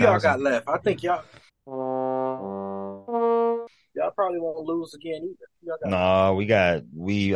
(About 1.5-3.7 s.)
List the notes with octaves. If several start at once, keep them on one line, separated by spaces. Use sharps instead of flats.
C3
G2
A#3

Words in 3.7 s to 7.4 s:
y'all probably won't lose again either. No, we got we.